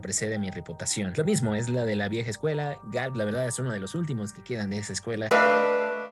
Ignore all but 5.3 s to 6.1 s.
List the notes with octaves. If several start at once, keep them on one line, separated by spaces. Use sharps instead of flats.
A3 D4 B4 D#5 F5